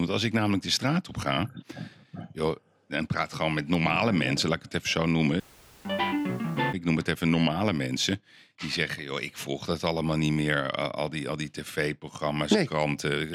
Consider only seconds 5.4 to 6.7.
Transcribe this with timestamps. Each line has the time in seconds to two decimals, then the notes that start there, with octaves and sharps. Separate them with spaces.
5.85 G2 D5
5.98 G2 F4 G5 B5
6.12 D4
6.25 B2 F#3
6.40 E3 A#3
6.56 D#2 C#3 C4 F4 B4 A5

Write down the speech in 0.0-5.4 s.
Want als ik namelijk de straat op ga. Joh, en praat gewoon met normale mensen, laat ik het even zo noemen.